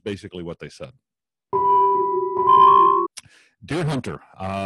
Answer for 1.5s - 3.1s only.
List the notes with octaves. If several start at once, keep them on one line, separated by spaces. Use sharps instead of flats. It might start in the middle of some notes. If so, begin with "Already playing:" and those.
G4 B5
G4
F#4
F#4
G4 B5
C6
G4 C6
C#6
F4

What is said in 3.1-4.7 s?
Dear Hunter,